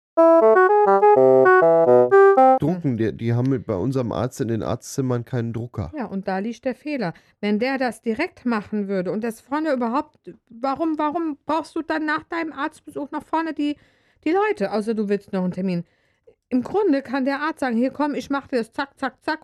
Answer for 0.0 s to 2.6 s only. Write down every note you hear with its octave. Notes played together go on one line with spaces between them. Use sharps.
E4
A3
F#4
G#4
G3
G#4
C3
F#4
E3
B2
G4
C4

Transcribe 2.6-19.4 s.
drucken, die, die haben mit, bei unserem Arzt in den Arztzimmern keinen Drucker. Ja, und da liegt der Fehler. Wenn der das direkt machen würde und das vorne überhaupt, warum, warum brauchst du dann nach deinem Arztbesuch nach vorne die, die Leute, außer du willst noch einen Termin? Im Grunde kann der Arzt sagen, hier komm, ich mache dir das zack, zack, zack